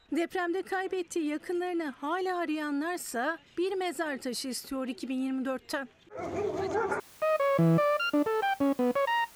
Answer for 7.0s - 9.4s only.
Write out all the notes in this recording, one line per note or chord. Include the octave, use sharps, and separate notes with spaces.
D#5
C#5
E3
D5
F6
D4
A4
G5
C#4
B3
C#5
A#5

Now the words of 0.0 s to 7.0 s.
Depremde kaybettiği yakınlarını hala arayanlarsa bir mezar taşı istiyor 2024'ten.